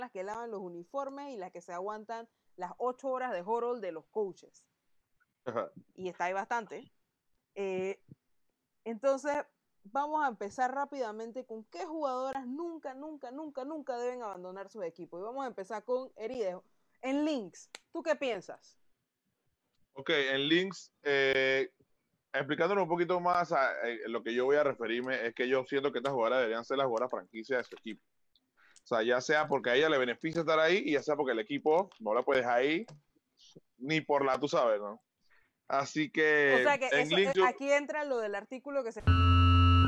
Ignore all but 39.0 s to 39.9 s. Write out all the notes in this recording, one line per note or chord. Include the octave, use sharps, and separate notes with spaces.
F2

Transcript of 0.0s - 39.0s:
las que lavan los uniformes y las que se aguantan las ocho horas de horror de los coaches. Ajá. Y está ahí bastante. Eh, entonces, vamos a empezar rápidamente con qué jugadoras nunca, nunca, nunca, nunca deben abandonar sus equipos. Y vamos a empezar con Eride. En Links, ¿tú qué piensas? Ok, en links, eh, explicándolo un poquito más, a, eh, lo que yo voy a referirme es que yo siento que estas jugadoras deberían ser las jugadoras franquicia de su equipo. O sea, ya sea porque a ella le beneficia estar ahí y ya sea porque el equipo no la puedes ahí, ni por la, tú sabes, ¿no? Así que, o sea que en eso- eh, aquí entra lo del artículo que se